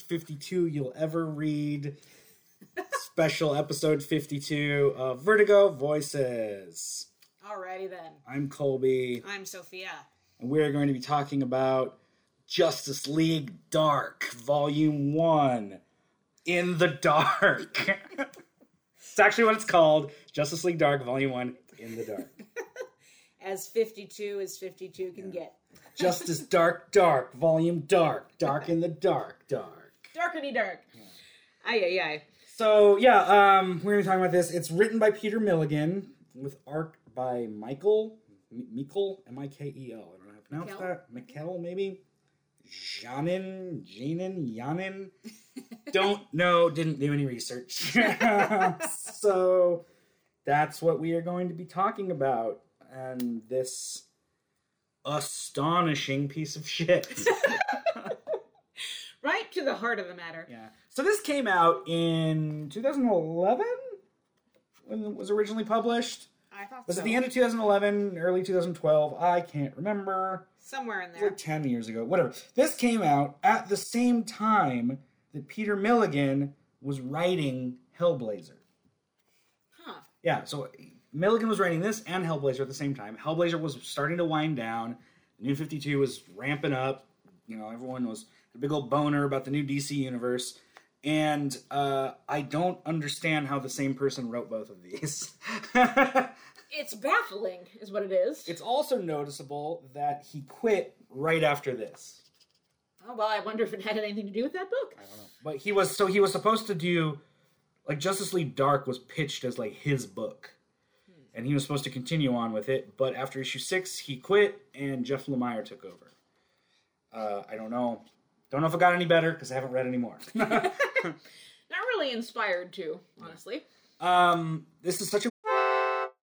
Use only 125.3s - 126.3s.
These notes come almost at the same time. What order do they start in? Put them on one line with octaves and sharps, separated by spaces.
A4 C5 G4 E5 F#5